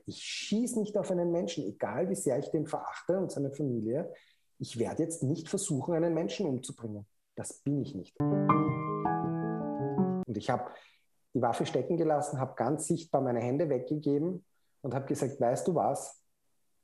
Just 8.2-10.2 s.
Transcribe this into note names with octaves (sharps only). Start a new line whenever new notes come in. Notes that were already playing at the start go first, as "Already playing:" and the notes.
Already playing: D3
G3
D#3 C6 D6
D#3
G#3
E3 F#5 G#5
E3
A3
D4
C#3
F#3